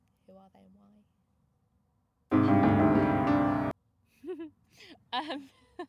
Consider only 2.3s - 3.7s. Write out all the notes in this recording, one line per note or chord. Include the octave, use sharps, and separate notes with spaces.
G#2 C3
G2
D2 G#2
G#2 C3
G3
D4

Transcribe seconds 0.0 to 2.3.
Who are they and why?